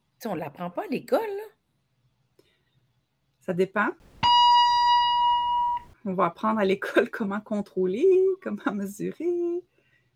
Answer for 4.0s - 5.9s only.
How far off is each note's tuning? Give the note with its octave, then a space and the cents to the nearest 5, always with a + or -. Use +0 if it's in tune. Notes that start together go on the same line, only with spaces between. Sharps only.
B5 -40